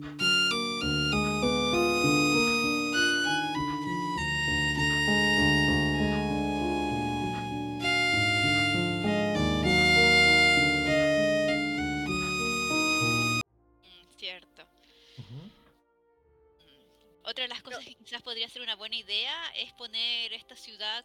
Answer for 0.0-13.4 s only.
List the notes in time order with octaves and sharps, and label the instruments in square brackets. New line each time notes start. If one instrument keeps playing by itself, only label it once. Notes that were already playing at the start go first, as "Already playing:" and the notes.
Already playing: [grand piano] D3
[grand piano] F#3 [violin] F6
[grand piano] A#3 [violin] D6
[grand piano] D2 [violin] F6
[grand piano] G#3 [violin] D#6
[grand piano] B3 [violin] D6
[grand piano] F4 [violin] D#6
[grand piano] D3
A#3
D4
[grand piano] F4 [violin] F#6
[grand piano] D#3 [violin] G#5
[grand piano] D3 [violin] B5
[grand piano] F3 [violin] B5
[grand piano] D2 [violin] A#5
[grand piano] D2
[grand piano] D3 [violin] A#5
[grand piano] G#3
D2
D2
[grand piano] G#3 [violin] G#5
[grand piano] D4
F4
A#2
F#3
D4
[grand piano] F#4 [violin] F5
[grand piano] G#2
D3
F3
[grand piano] G#3 [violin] D#5
[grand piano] D#2 [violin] D5
[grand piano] F#3 [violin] F5
[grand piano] A#3
D#4
D3
[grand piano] D3 [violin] D#5
[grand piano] G#3
[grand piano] D4 [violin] F5
[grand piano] D2 [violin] F#5
[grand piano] F#3 [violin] D#6
[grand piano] A#3
D#4
A#2